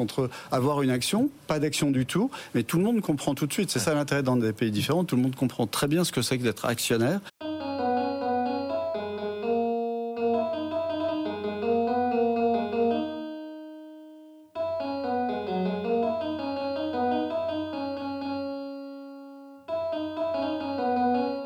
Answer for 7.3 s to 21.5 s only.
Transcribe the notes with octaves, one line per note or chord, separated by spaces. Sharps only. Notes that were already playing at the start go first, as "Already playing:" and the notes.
D#4
C#4
B3
C#4
B3
C#4
E4
G#3
G#3
A#3
A#3
E4
D#4
E4
D#4
E4
D#4
G#3
G#3
A#3
B3
A#3
A#3
G#3
A#3
D#4
E4
C#4
B3
G#3
F#3
G#3
A#3
E4
D#4
C#4
C#4
D#4
B3
D#4
E4
D#4
C#4
C#4
C#4
E4
D#4
E4
C#4
D#4
C#4
B3
B3
C#4